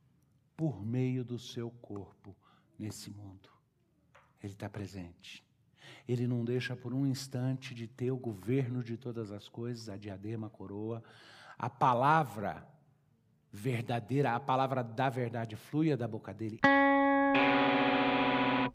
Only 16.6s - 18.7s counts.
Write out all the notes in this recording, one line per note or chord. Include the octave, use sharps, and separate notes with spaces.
C#4
C3 B3